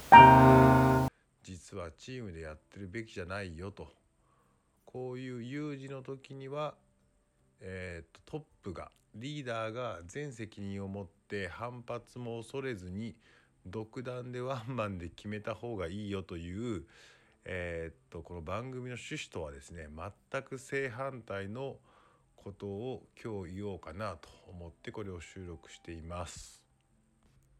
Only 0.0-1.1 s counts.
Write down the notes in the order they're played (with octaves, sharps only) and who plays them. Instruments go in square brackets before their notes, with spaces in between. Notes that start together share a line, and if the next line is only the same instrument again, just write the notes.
[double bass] D#2 C3 [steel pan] G5 A#5